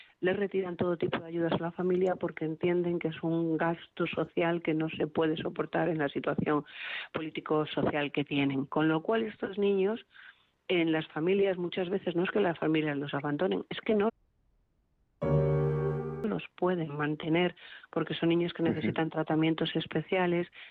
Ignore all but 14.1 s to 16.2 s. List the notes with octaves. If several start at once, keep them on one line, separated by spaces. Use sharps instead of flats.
D2 A#3 G4 C#5